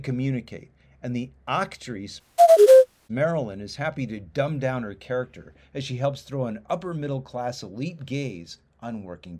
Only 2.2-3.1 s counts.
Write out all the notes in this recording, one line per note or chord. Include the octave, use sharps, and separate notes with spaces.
F5
E5
G#4
C5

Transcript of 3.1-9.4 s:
Marilyn, is happy to dumb down her character as she helps throw an upper middle class elite gaze on working